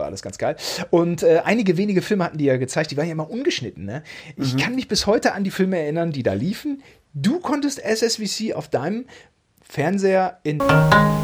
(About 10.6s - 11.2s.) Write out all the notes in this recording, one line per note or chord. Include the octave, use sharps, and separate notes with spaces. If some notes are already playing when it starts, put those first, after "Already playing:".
Already playing: C#4
D#3
G#3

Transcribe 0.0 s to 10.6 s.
war alles ganz geil. Und äh, einige wenige Filme hatten die ja gezeigt. Die waren ja immer ungeschnitten. Ne? Ich mhm. kann mich bis heute an die Filme erinnern, die da liefen. Du konntest SSVC auf deinem Fernseher in